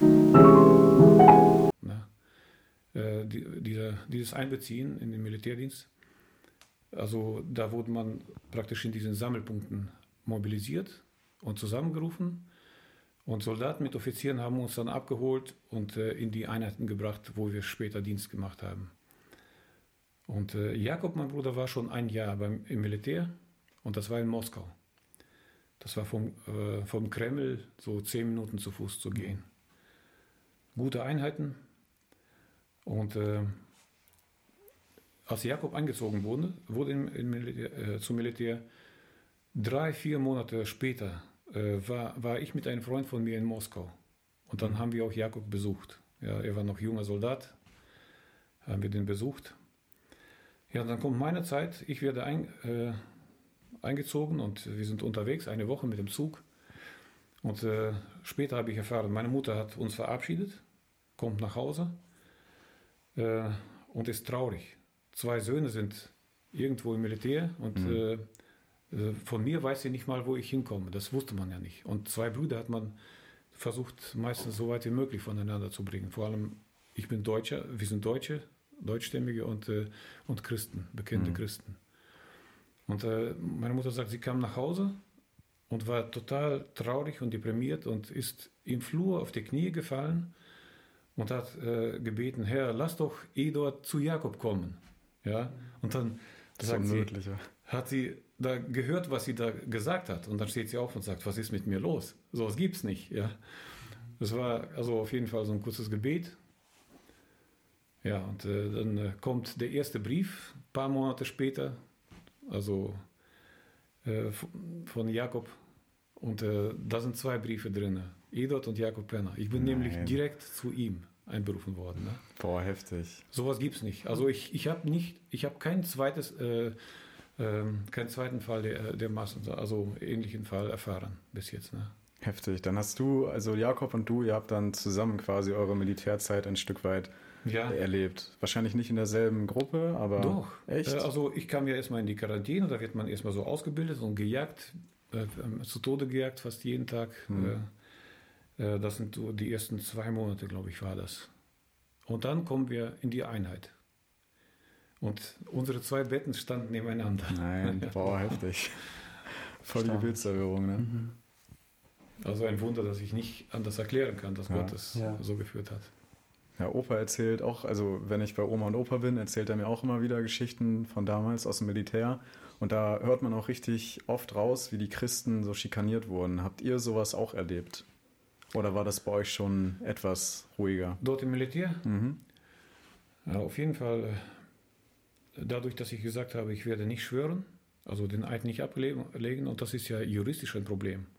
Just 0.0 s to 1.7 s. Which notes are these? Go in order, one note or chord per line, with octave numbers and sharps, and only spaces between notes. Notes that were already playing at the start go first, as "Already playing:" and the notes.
Already playing: D#3 F#3 A3 D#4
C3 E3 G#3 C#4 E6
C#6
C6
C3 E3 G#3
F#5
G#5